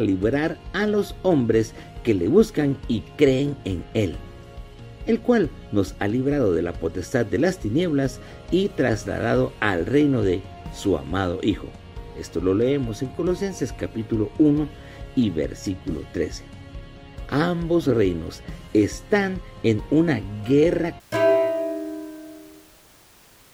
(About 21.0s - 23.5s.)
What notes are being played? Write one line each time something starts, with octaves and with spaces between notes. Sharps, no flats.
D#4 E4 G4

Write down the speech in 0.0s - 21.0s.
liberar a los hombres que le buscan y creen en Él el cual nos ha librado de la potestad de las tinieblas y trasladado al reino de su amado Hijo. Esto lo leemos en Colosenses capítulo 1 y versículo 13. Ambos reinos están en una guerra